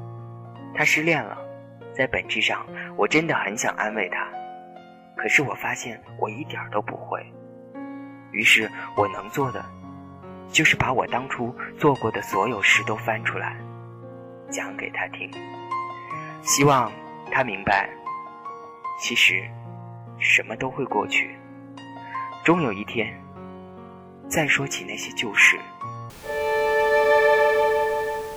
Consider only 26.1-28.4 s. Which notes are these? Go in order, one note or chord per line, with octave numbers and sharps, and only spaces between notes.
A4 D5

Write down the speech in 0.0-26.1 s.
他失恋了，在本质上，我真的很想安慰他，可是我发现我一点都不会。于是我能做的。就是把我当初做过的所有事都翻出来，讲给他听，希望他明白，其实什么都会过去，终有一天，再说起那些旧事，